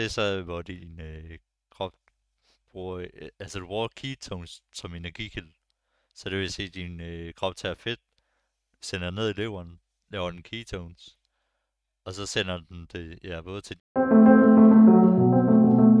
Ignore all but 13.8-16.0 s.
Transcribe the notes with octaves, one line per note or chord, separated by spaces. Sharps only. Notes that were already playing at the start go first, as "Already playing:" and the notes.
C4
A3
C4
A3
A3
A3
F#3
F#3
B2
C4
A3
B2
A3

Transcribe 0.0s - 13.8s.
det er så, hvor din øh, krop bruger, øh, altså du bruger ketones som energikilde. Så det vil sige, at din øh, krop tager fedt, sender ned i leveren, laver den ketones, og så sender den det ja, både til